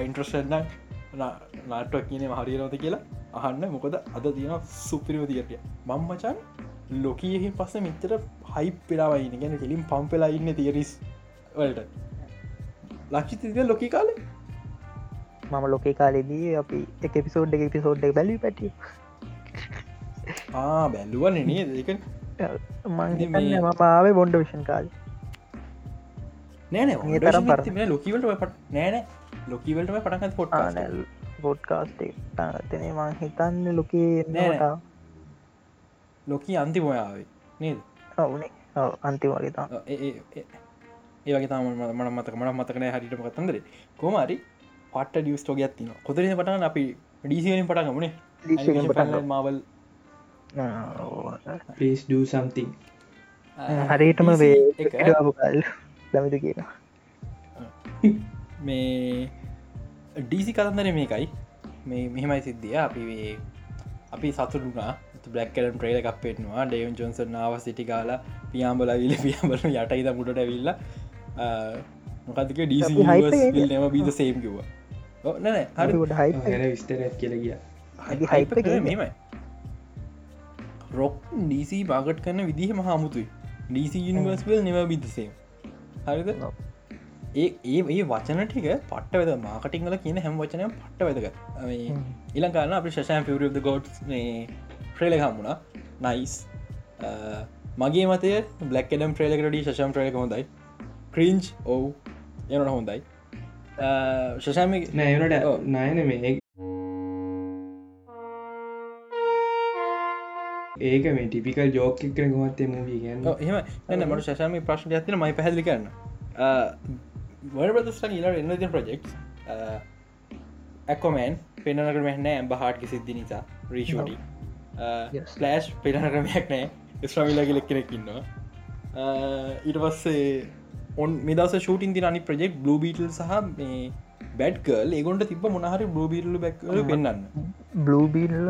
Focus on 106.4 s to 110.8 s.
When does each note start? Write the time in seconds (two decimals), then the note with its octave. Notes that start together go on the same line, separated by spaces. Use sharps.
106.57 F#2
108.08 A#3
109.12 A#4
109.75 F4
110.35 F4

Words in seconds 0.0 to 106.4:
ඉන්ට්‍රස්ටන්න නාටක් කියන හරිනවත කියලා අහන්න. මොකද අද තියෙන සුපිරිම තිරටිය මංමචන් ලොකයෙහි පස්ස මිතර හයි පෙලාවයින ගැන කෙලින් පම්පෙලා ඉන්න තිරිස් වලට. ලක්ෂිතිද ලොකි කාලේ? මම ලොකේ කාලෙදී අපි එක පිසෝඩ් එක පිසෝඩ් එක බැලි පැටිය. බැල්ලුවන් නේ දෙක මං මමාවේ බොන්ඩ විෂන් කාල. නෑන තරම් පර ලොකිවට පට නෑන ලොකිවලට පටකත් පොට් පොඩ්කාස්ට තන මං හිතන්න ලොකේ නෑට ලොකී අන්තිමයාවේ නේද? ඔවුනේ. අන්තිමගේ තා ඒවගේ තම මන මතක මන මතකන හරිටම කතන්දර කෝමරි පට ඩියස්ටෝග ඇත්තින කොතරන පටන අපි ඩීසිවලින් පටගමනේ මවල් පස් do something. හරිටම වේ. කල්. දමිතු කියන මේ ඩීසි කතන්දර මේකයි. මේ මෙහෙමයි සිද්ධිය. අපි අපි සතුරුනා බ්ලක් කලම් ට්‍රේල එකක් පෙටනවා ඩේවන් ජොන්සන් නාව සිටි කාලා පියාම්බල විල පියාබල යටයිද මුටට ඇවිල්ල. මොකතික ඩීසි නම බීද සේම් කිව්වා නෑ හරි. හයි විස්තර කියල ගිය. හයි මෙමයි. රොක් ඩීසි බාගට් කරන විදිහ මහමුතුයි ඩීසි යනිවර්ස්වල් නිව බිදසේ හරිද? ඒ ඒ ඒ වචන ටික පට්ට වෙද මාකටිංගල කියන හැම වචනය පට්ට වෙදක ඉලකාන්න අපි ශෂයන් පිවරද ගෝඩ් ට්‍රේල හමුණා නයිස් මගේ මතය බ්ලක්කඩම් ට්‍රේලකරඩ ශෂම් ට්‍රේල හොඳයි. ක්‍රීන්ච් ඔවු එනට හොඳයි ශෂම නෑනට නයන මේ